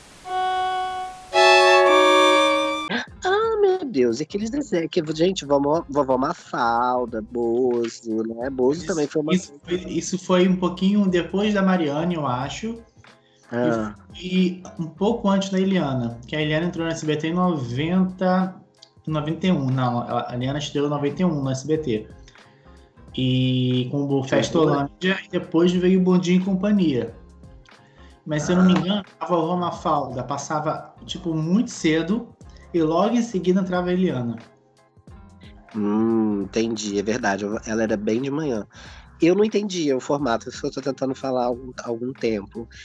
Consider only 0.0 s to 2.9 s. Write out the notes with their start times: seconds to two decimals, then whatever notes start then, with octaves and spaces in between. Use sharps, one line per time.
0.27 F#4
1.34 F#4 C#5 E5 G#5 A5
1.88 D#4 D6